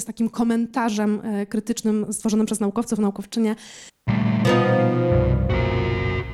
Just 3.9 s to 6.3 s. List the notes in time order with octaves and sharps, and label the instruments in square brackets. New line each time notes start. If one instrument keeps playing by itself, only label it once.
[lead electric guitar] D#2 A3 [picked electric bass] A#2 G3
[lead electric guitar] B2 [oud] F3 B3 D#4
[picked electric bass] C2 G2
[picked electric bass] F#1 B1 A#2 [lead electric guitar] F#4 A#4